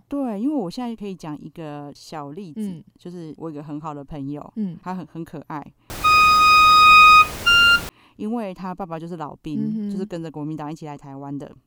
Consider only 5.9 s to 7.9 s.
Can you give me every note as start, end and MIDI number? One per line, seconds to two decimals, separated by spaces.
6.04 7.21 87
7.46 7.75 89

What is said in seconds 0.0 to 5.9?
对，因为我现在可以讲一个小例子，嗯、就是我一个很好的朋友，嗯，他很很可爱，